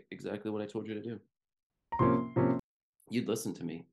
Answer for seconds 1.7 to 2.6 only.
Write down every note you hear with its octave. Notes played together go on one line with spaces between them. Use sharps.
A#5
C3 F3 A#3 C#4 C6
C3 F3 A#3 C#4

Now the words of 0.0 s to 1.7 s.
exactly what I told you to do.